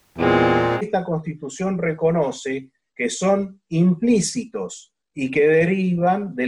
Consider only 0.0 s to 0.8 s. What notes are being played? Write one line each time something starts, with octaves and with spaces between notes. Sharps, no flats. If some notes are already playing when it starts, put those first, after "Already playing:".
E2 A#2 G#3 C4